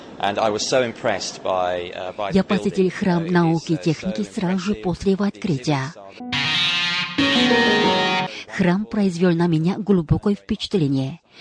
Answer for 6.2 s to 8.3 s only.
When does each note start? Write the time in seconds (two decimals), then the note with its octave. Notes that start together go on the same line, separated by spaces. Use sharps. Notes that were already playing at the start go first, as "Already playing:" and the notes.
Already playing: B3
6.33 C#3
6.44 D#3
6.54 F3
7.18 D#3 C#4
7.32 F3 B3
7.45 D#3
7.50 A#3
7.67 G#3
7.84 F#3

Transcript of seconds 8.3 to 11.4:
Храм произвел на меня глубокое впечатление.